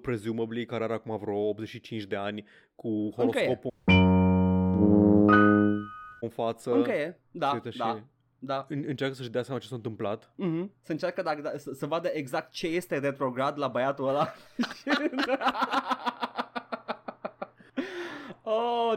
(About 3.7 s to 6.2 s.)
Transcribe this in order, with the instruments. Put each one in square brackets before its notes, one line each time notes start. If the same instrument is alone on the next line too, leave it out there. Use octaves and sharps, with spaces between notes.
[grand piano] F#2 D7 F#7
[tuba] G#2
[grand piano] D#6 F#6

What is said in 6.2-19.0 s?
în față. Încă e, da, Se uită da, și- da. În, încearcă să-și dea seama ce s-a întâmplat. Mm-hmm. Să încearcă dacă, da, să, să vadă exact ce este retrograd la băiatul ăla. oh,